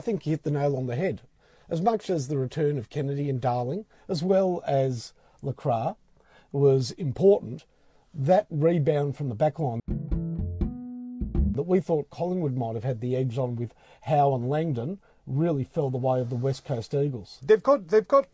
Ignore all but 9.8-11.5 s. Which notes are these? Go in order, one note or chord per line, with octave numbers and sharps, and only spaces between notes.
C#3 E3
D3 E3
F2
B3
A#1
D2 G2